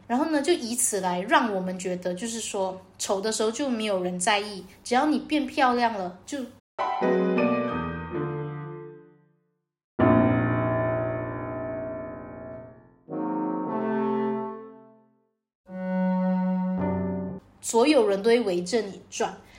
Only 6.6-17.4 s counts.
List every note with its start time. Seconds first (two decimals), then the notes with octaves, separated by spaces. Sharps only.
6.79 E5 F#5 G5 A5 B5 C6
7.01 F#3 G#3 C4 F#4 B4 D#5
7.36 B2 A#3 A4 D5 D6 D#7
7.68 E2 E3 D#6 G6
8.11 D3 F3
9.99 F1 A#1
13.08 G#2 D#3 F#3 A#3 C4
13.66 C3 A3
15.70 F#3
16.78 F#2 C3 D4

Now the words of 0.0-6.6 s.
然后呢，就以此来让我们觉得，就是说丑的时候就没有人在意，只要你变漂亮了，就